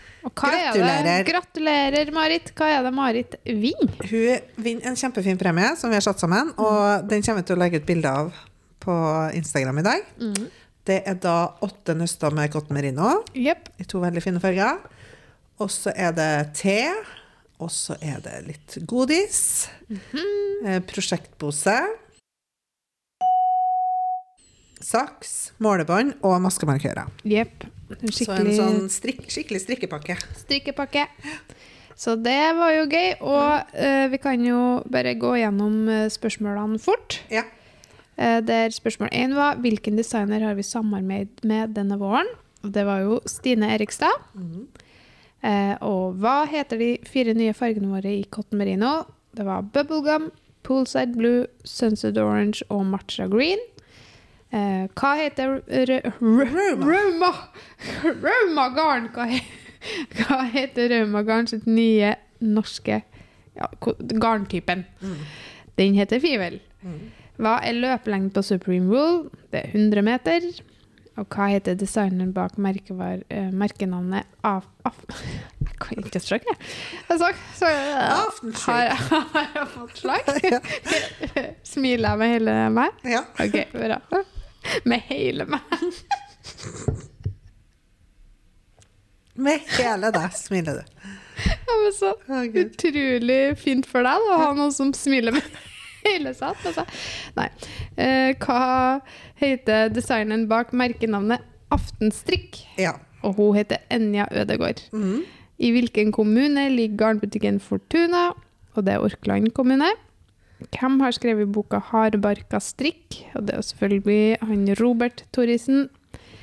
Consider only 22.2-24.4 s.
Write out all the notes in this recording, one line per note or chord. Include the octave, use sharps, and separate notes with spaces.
F#5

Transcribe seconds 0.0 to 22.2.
Og hva er det? Gratulerer. Gratulerer, Marit. Hva er det Marit vinner? Hun vinner en kjempefin premie som vi har satt sammen, og den kommer vi til å legge ut bilde av på Instagram i dag. Det er da åtte nøster med cotton merino yep. i to veldig fine farger. Og så er det te. Og så er det litt godis. eh, prosjektpose.